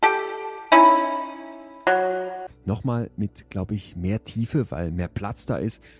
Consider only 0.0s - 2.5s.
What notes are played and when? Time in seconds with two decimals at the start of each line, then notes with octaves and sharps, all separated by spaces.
0.03 G4 A4
0.72 C#4 D#4 E4
1.87 F#3